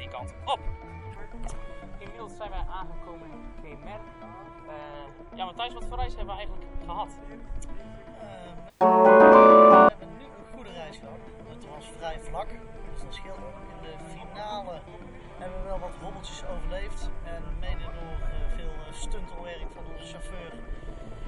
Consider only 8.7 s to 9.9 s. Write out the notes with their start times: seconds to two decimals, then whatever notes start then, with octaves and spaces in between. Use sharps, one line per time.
8.81 F#3 A3
9.04 G3 B4 C6 C#6
9.20 B3 C#4 D#4 F4
9.32 D5 C6 D6
9.50 E4
9.70 F#2 G3 F#4 A#5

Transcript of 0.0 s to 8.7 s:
die kant op. Inmiddels zijn wij aangekomen in Kemer. Eh, ja, Matthijs, wat voor reis hebben we eigenlijk gehad? Eh, we